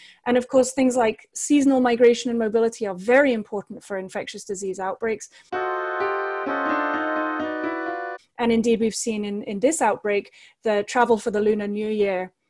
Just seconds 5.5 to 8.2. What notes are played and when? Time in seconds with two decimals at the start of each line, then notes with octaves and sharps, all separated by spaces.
5.52 F4 F#4 A4 C5 D#5 F#5
6.00 G4
6.46 C#4 F4 A4 C5 D#5 F#5
6.65 D#4
6.69 D4
6.94 D#4
7.16 D#4
7.40 D#4 F#4 B4 D5
7.63 E4
7.86 F4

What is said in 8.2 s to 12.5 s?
And indeed, we've seen in, in this outbreak the travel for the Lunar New Year